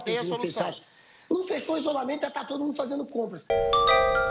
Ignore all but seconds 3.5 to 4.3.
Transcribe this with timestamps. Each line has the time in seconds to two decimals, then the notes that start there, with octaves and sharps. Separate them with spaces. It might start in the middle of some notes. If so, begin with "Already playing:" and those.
Already playing: A#4 C#5 E5 G5
3.73 D6
3.87 C5 E5 G5 D#6
4.15 F6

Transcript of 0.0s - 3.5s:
dei a não solução. Não fechou o isolamento, já está todo mundo fazendo compras.